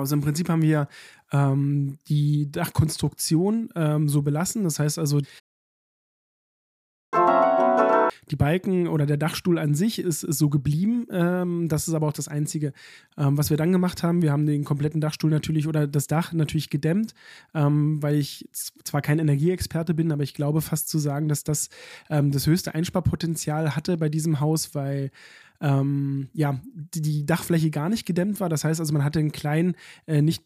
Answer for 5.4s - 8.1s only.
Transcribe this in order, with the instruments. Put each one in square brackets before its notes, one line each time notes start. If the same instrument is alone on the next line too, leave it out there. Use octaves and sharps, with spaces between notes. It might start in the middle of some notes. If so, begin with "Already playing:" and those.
[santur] F3 A3 A4 C5
C4 C#4 E5 A#5
F#5
F#3 B3
A3 C#4 A4 B4
D#4 A4